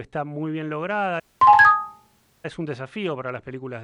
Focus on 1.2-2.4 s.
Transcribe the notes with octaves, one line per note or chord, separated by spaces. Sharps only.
C6
G#5
A5
G#6
D#6